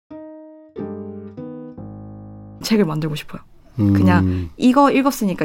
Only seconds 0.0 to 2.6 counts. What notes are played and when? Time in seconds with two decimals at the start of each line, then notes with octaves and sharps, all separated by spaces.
0.10 D#4
0.76 G2 G#3 G4 A4
1.37 D#3 B3
1.78 G#1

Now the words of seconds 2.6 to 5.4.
책을 만들고 싶어요. 음. 그냥 이거 읽었으니까